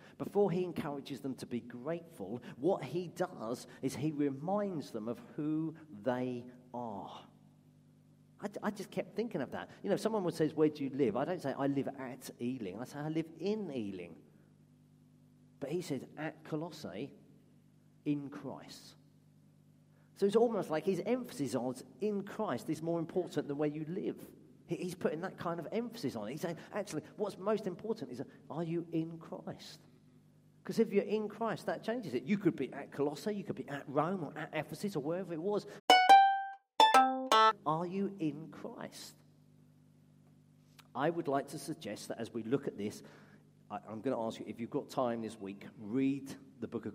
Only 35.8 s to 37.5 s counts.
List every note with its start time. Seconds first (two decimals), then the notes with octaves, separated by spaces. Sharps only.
35.90 F#5
36.09 G5
36.80 A5
36.94 C4
37.32 A3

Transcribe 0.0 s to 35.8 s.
before he encourages them to be grateful, what he does is he reminds them of who they are. I, I, just kept thinking of that. You know, someone would say, Where do you live? I don't say, I live at Ealing. I say, I live in Ealing. But he says, At Colossae, in Christ. So it's almost like his emphasis on in Christ is more important than where you live. He's putting that kind of emphasis on it. He's saying, actually, what's most important is, are you in Christ? Because if you're in Christ, that changes it. You could be at Colossae, you could be at Rome or at Ephesus or wherever it was.